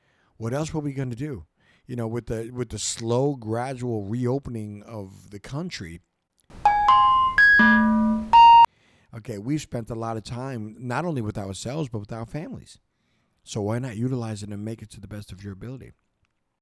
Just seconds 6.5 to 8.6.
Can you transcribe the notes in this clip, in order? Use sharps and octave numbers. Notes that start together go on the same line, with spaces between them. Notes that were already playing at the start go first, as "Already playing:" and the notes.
G#5
C6
G#6
A3
A#5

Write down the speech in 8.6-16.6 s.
okay, we've spent a lot of time not only with ourselves but with our families. So why not utilize it and make it to the best of your ability?